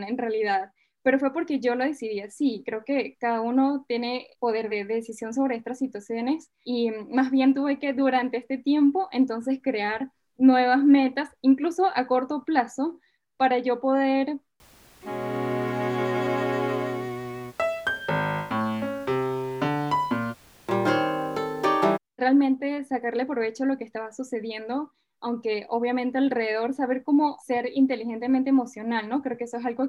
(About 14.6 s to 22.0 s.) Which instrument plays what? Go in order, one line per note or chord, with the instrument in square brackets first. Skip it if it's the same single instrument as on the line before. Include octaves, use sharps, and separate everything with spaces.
[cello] B2 F#4 [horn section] G#3 C#4
[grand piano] E5
G6
G#1
A2
C#4
C3
D3
B5
A#2
[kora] A#2 G3
D#3 C4 C5 C#5
A4
D#4 G4 C#5 D5
E3 G3 A4